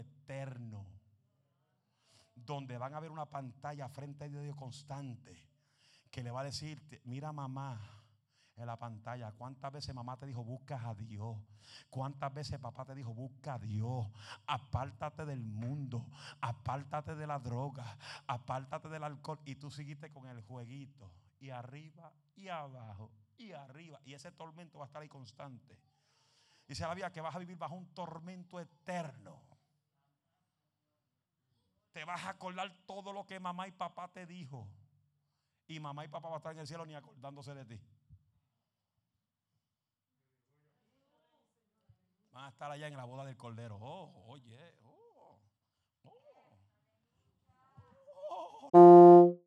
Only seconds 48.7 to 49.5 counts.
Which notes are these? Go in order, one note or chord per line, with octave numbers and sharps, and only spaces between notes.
F3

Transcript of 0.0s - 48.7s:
eterno. Donde van a ver una pantalla frente de Dios constante que le va a decir, mira mamá, en la pantalla. ¿Cuántas veces mamá te dijo, buscas a Dios? ¿Cuántas veces papá te dijo, busca a Dios? Apártate del mundo, apártate de la droga, apártate del alcohol. Y tú seguiste con el jueguito. Y arriba y abajo y arriba. Y ese tormento va a estar ahí constante. Dice la Biblia que vas a vivir bajo un tormento eterno. Te vas a acordar todo lo que mamá y papá te dijo. Y mamá y papá van a estar en el cielo ni acordándose de ti. Van a estar allá en la boda del cordero. Oh, oye, oh, oh, oh,